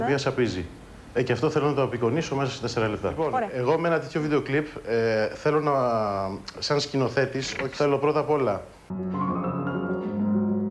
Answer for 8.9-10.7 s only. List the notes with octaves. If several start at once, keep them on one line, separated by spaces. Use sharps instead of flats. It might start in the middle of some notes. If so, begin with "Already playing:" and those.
Already playing: F#2
F#3
C#3 C6
C#6
F2 D6
D#6
C#3 E6
C#3
F6
F#3
F#3
G#2
G#2
F#3
F#3